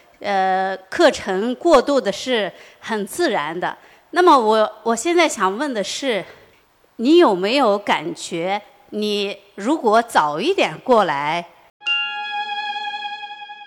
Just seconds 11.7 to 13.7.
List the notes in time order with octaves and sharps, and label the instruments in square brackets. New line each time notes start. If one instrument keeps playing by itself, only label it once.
[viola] G#5 [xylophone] F6 F7